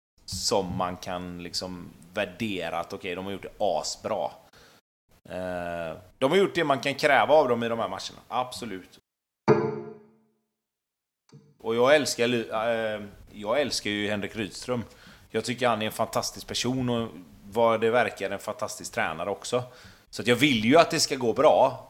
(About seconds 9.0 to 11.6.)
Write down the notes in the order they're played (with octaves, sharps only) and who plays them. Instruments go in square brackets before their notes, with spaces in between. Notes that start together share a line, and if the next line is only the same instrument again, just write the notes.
[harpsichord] A2 C#3 F4